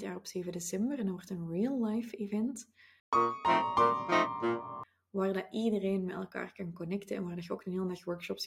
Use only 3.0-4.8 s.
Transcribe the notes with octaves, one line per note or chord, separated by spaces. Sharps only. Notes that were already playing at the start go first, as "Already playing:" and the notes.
A#2 C#6 D#6
F3 A3 C4 D#4 A#5 C6
A#2 C6 D6
F3 A3 C4 D#4
A#2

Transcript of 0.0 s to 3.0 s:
jaar op 7 december. En dat wordt een real-life event,